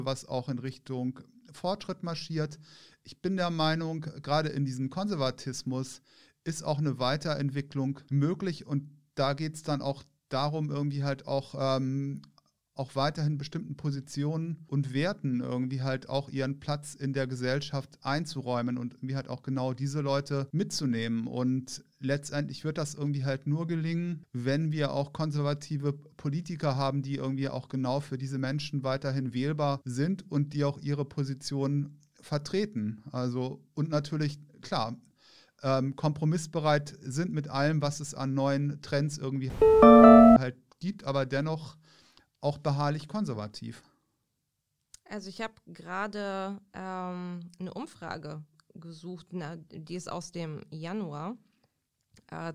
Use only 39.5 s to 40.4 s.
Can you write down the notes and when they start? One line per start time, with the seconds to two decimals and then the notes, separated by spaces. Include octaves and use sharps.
39.62 A4
39.82 A#3 D5 D6
40.03 A#3 E5 E6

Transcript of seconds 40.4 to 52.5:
halt gibt, aber dennoch auch beharrlich konservativ? Also ich habe gerade ähm, eine Umfrage gesucht, na, die ist aus dem Januar äh,